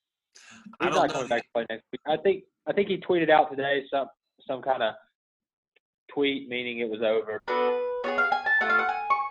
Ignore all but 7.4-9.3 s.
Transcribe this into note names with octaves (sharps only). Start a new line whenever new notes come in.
B3 D4 F#4 A4 B4
B3 F4 G#4 C#5
F5
G#5
A5
A3 F4 A4 F#5
F5
F#5
G#5
C#6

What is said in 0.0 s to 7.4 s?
I He's don't not know. coming back to play next week. I think I think he tweeted out today some some kind of tweet meaning it was over.